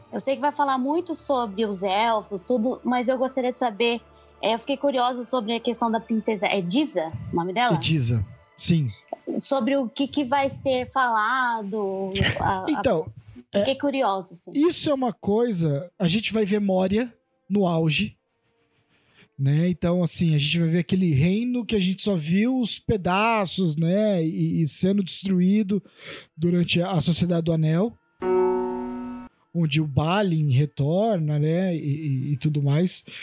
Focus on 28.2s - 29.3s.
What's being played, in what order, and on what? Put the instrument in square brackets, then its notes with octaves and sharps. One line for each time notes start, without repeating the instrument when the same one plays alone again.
[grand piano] F#3 [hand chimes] B3
[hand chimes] A5
B3
B3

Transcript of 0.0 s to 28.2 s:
Eu sei que vai falar muito sobre os elfos, tudo, mas eu gostaria de saber. é, eu fiquei curiosa sobre a questão da princesa. É Diza o nome dela? Ediza. Sim. Sobre o que, que vai ser falado. a- a- Então, Fiquei curiosa, assim. Isso é uma coisa. A gente vai ver Moria no auge. Né? Então, assim, a gente vai ver aquele reino que a gente só viu os pedaços, né? E, e sendo destruído durante a Sociedade do Anel,